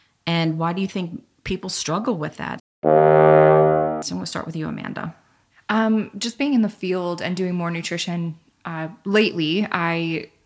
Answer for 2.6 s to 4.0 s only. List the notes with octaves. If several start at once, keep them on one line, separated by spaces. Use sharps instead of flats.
D#2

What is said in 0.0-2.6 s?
And why do you think people struggle with that?